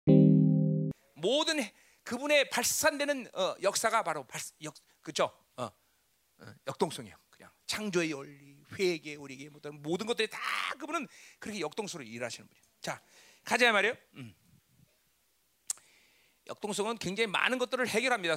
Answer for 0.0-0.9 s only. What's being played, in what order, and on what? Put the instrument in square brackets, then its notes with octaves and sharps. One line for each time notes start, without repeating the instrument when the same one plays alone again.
[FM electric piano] D#3 G3 C4